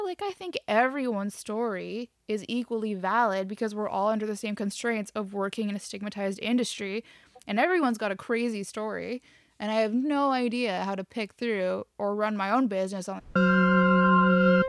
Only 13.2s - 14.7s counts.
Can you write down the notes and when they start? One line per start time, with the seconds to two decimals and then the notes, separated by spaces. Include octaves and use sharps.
13.36 F#3 C5 F6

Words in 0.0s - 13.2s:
Like, I think everyone's story is equally valid because we're all under the same constraints of working in a stigmatized industry, and everyone's got a crazy story. And I have no idea how to pick through or run my own business on